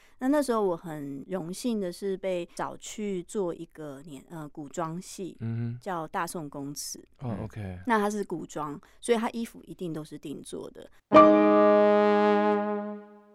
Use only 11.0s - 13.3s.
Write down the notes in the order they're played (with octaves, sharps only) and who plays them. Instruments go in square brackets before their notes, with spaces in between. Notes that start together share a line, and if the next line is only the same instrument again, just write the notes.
[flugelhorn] G#3 [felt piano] D#4 D#5 D6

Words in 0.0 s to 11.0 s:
那那时候我很荣幸的是被找去做一个年呃古装戏，嗯，叫《大宋宫词》。哦，OK。那它是古装，所以它衣服一定都是定做的。